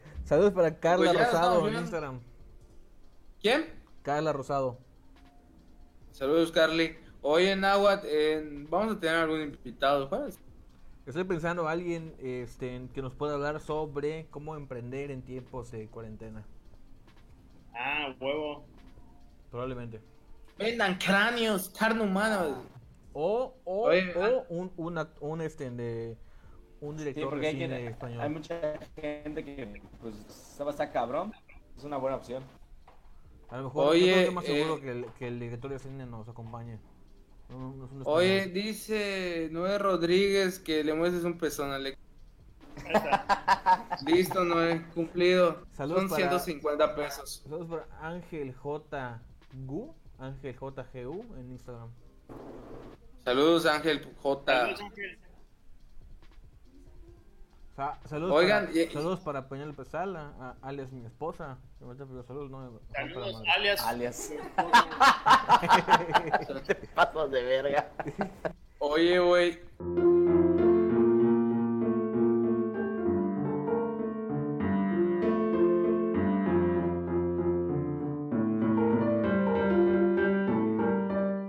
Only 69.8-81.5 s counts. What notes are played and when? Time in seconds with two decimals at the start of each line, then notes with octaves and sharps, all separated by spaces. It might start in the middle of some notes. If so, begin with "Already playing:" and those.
Already playing: F2
69.97 F3 F4
70.27 F2 E4
70.58 A3 F4
70.89 A#2 F4
71.20 A#2
71.51 A#2
71.81 A3
72.13 A#2
72.43 A3
72.74 A3 G4
72.98 F4
73.06 G2
73.36 D3
73.45 A4
73.67 A3 A#4
73.99 A3
74.29 D3
74.60 G2
74.91 F3
75.22 A3
75.53 F3 C5
75.84 A3
76.14 G2
76.46 F2
76.76 F2
77.08 F2
77.38 F2
77.69 D3
78.00 D3
78.31 A2
78.62 A2
78.77 A#4
78.93 A2
79.01 D5
79.24 G3 C5
79.47 A#4
79.55 G3
79.70 F4
79.86 G3
79.93 F4
80.17 G3 G4
80.47 A2 A4
80.79 G3 A#4
81.10 G3 D5